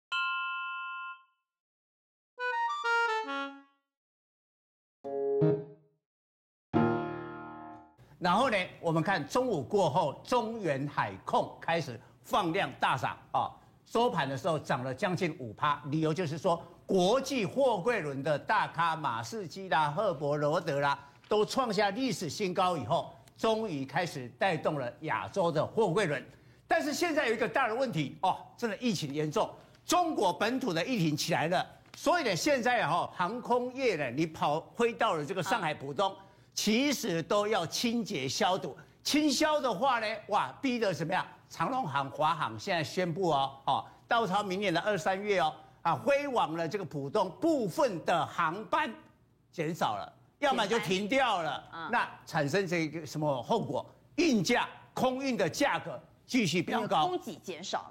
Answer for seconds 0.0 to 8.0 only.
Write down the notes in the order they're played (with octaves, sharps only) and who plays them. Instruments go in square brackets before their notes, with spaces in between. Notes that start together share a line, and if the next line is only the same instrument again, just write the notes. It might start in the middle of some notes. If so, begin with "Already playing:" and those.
[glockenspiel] C6 F6 E7 F#7 G7
[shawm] B4
A#5
D6
A#4
A4
C#4
[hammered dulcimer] C#3
[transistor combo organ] D#3
[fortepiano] D#2 A#2 D#3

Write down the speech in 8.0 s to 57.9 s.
然后呢，我们看中午过后，中原海控开始放量大涨啊。收盘的时候涨了将近五趴，理由就是说，国际货柜轮的大咖马士基啦、赫伯罗德啦，都创下历史新高以后，终于开始带动了亚洲的货柜轮。但是现在有一个大的问题哦，真的疫情严重，中国本土的疫情起来了，所以呢，现在哈航空业呢，你跑飞到了这个上海浦东，其实都要清洁消毒。清消的话呢，哇，逼得什么呀？长隆航、华航现在宣布哦，哦，到超明年的二三月哦，啊，飞往了这个浦东部分的航班减少了，要么就停掉了，嗯、那产生这个什么后果？运价、空运的价格继续飙高，供给减少了。